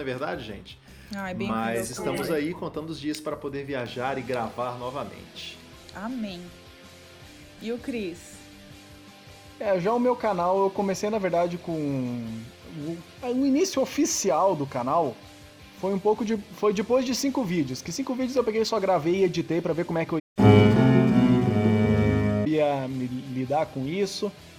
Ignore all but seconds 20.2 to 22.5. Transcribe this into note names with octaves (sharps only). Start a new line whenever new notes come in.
C2 G#2
A3
C3 A3
F#3
C2 B2
F#3
G#2 A3
A3
D#2
C4
G#3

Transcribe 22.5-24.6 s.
ia lidar com isso.